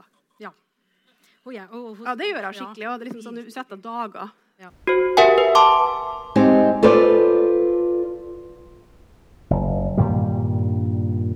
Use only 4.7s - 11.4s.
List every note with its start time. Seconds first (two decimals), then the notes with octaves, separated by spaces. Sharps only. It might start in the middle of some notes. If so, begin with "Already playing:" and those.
4.87 F#4 C5
5.17 G4 A#4 E5 F#5 G#5
5.38 B4
5.55 A5 C6 D6
6.35 G#3 C4 D#4 G4
6.83 F4 A4 B4 C5 D5
9.50 F#1
9.97 G2 A#2 D#3 G3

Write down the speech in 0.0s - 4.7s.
da. Ja. Og og, og, ja, det gjør jeg skikkelig. Ja. Det er liksom sånn, Hun setter dager ja.